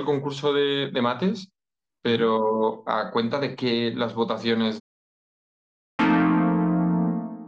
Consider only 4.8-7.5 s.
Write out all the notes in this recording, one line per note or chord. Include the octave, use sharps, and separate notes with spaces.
F3 A3 A#3 C4 D#4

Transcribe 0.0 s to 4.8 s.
concurso de, de mates, pero a cuenta de que las votaciones